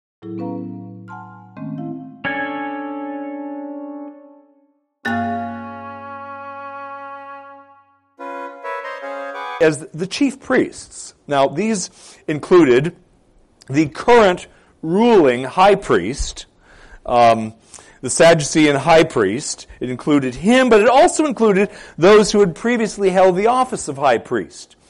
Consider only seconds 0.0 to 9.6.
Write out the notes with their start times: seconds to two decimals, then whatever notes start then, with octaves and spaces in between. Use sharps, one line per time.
0.22 A2 F#3 E4 G#4
0.38 B3 C#4 B4 F5 A#5
1.08 F#5 G#5 A5 C6 F6
1.57 D#3 G#3 A3 C4 C#4
1.78 E4 F5
2.25 C#4 D4 A4 G#5
5.05 G2 A#3 C#4 G#4 F5 F#6
8.19 C#4 F4 B4
8.64 A#4 B4 C#5 E5
8.84 C5 C#5 D#5 A#5 C6
9.02 C#4 G#4 C5 C#5 F5
9.34 G#4 B4 F#5 G5 C#6 D6